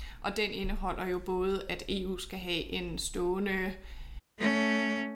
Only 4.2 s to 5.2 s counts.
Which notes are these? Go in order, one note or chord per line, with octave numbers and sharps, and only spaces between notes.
A3 C#4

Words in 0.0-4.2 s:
Og den indeholder jo både, at EU skal have en stående